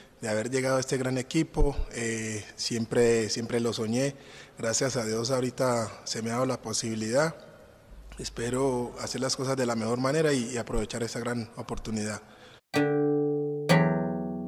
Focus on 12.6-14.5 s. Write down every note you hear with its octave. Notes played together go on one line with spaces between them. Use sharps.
D3 G4
E2 F#3 G4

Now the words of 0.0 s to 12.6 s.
haber llegado a este gran equipo. Eh, siempre, siempre lo soñé. Gracias a Dios ahorita se me ha dado la posibilidad. Espero hacer las cosas de la mejor manera y aprovechar esta gran oportunidad.